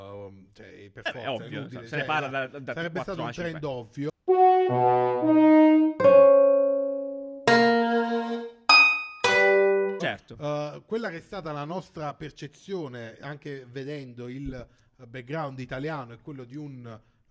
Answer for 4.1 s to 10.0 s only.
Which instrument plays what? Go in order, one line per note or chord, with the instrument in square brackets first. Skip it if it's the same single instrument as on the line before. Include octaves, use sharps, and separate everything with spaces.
[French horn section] F#4
B2
D#4
[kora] C#4 C5
[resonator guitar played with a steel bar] A#3
[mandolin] D#6
[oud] G3 G4 [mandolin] B4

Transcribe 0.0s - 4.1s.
cioè, per Eh, forza, è ovvio, inutile, se cioè, ne parla da- da sarebbe quattro stato un trend cinque. ovvio.